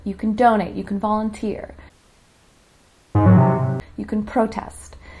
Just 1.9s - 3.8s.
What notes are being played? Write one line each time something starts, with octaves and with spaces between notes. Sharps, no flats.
G#2
F#3
C3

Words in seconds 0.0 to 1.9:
You can donate, you can volunteer,